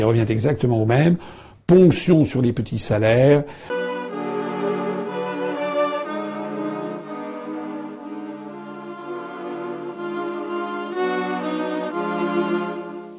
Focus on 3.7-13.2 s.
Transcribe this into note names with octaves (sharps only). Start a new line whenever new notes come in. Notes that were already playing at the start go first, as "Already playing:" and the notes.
Already playing: F#3 B3 D4 B4
D3 F#3 A#3 D4 G#4
D3 F#3 D4 B4
D5
D3 F3 G#3 D#4
D#4
D#3 G#3 B3 D4 D#4
D4
D3 G#3 D4 D#4
F4
D3 F#3 B3 D4
D#3 G#3 D4 F4
F4
F#3 B3 D4 F#4
D#4
F3 G#3 D4 F4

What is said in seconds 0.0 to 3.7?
revient exactement au même, ponction sur les petits salaires,